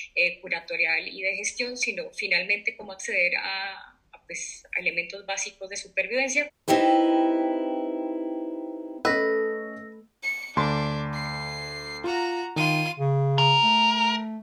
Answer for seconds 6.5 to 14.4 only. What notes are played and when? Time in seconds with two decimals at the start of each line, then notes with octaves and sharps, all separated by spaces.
6.68 C4 D#4 E4 G4 B4
9.05 A3 C#4 B4 D#5 E6 A#6
10.23 C#7
10.57 D2 D4 B5 C6
11.14 C7
12.04 F4 F#4 A#5
12.56 D#3 F4 D#7
13.00 C#3
13.38 A#4
13.64 A3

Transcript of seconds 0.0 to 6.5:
eh, curatorial y de gestión, sino finalmente cómo acceder a, pues, elementos básicos de supervivencia,